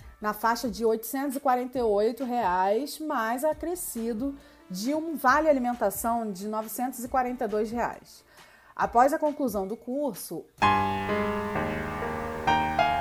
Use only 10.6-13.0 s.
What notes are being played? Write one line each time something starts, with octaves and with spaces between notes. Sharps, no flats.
G2 G#5 C6
G#3
D#2
A#3
D#2 G5 A#5
F5 G#5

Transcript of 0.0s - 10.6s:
na faixa de 848 reais, mais acrescido de um vale alimentação de 942 reais. Após a conclusão do curso,